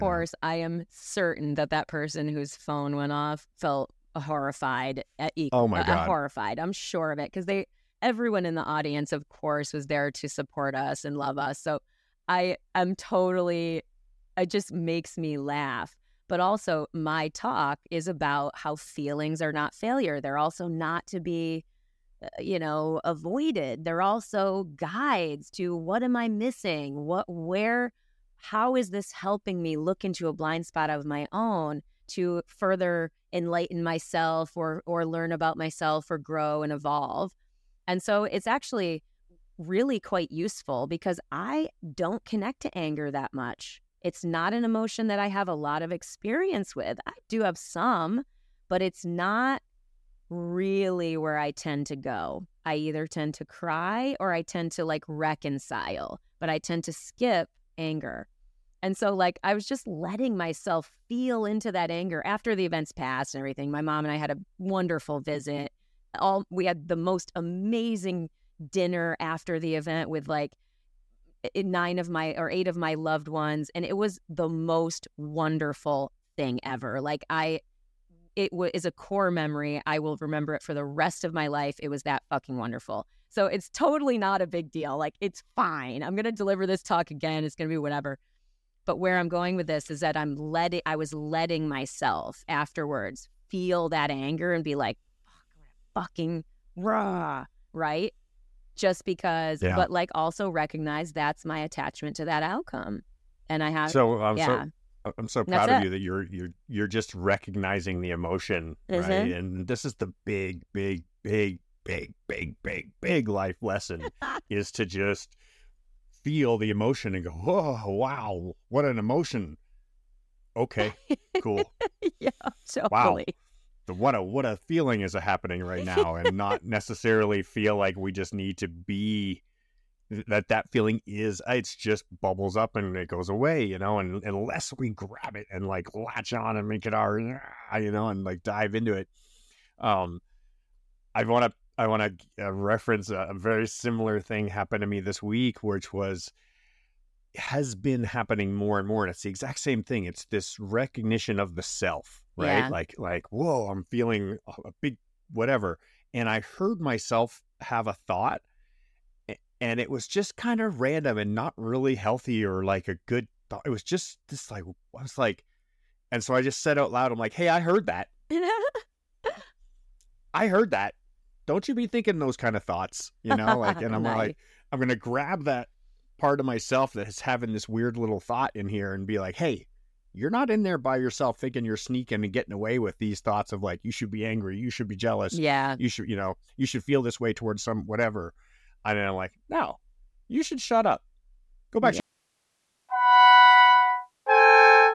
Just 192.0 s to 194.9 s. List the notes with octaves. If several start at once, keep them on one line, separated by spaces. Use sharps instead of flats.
F#5 B5
A4 C5 G5 G#5